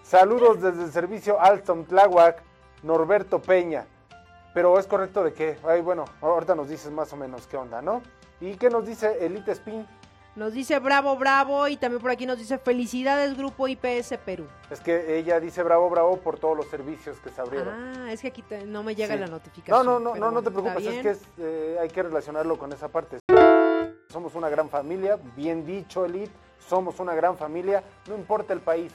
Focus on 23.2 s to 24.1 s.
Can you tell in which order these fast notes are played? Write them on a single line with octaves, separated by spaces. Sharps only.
F#4 A4 F5 E4